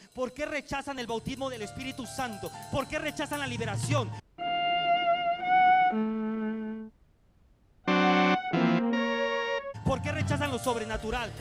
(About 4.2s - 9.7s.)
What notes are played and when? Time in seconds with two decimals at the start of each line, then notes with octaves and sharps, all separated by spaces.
4.42 F5
5.43 F#5
5.94 A3
7.88 F#3 C4 D4 F#5
8.53 E3 F3 A#3 C4
8.93 A#4 C#5